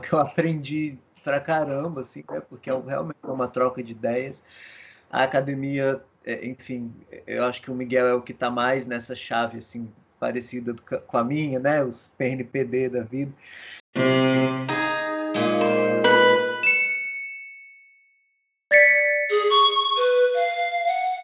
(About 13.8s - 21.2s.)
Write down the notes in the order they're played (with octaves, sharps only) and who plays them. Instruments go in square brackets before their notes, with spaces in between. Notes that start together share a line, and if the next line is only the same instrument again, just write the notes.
[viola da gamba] C3
[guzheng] D#4 G#4 [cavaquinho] A#5
[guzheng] A#2 G#3
[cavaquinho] C5
B4
[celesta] C#7 E7
D5 A6 B6 C#7
[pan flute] G#4
C#6
B4
F5
F#5